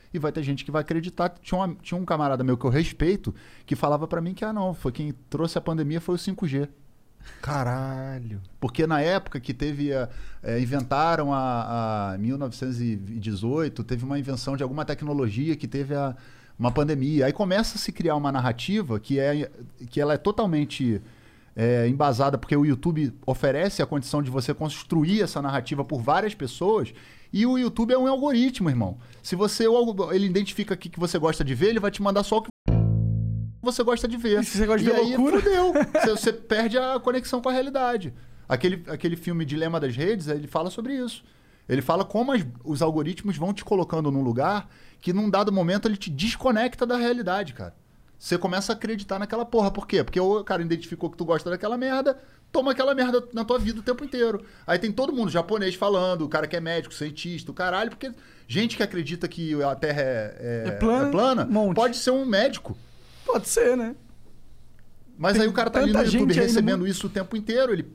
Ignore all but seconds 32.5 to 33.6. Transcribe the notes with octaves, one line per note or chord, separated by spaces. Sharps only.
A1